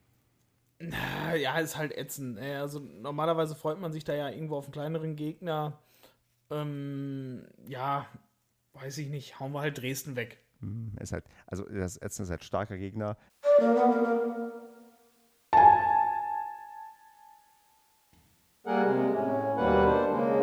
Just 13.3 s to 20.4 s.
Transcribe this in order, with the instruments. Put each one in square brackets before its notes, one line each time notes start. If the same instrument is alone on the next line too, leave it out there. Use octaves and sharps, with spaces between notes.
[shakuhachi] D5
A#3
B3
A#4
A#3
[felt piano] G#5 A5
[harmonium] G3 A#3 G#4 A#4 F#5
C3 G#3
A2 C#4
D#2 B2 G3 A#3 B4 F#5
D4 C5
C#3 G#3 A#3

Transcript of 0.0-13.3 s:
Ja, ist halt ätzend. Also normalerweise freut man sich da ja irgendwo auf einen kleineren Gegner. Ähm, ja, weiß ich nicht, hauen wir halt Dresden weg. Hm, ist halt, also das Ätzend ist halt starker Gegner.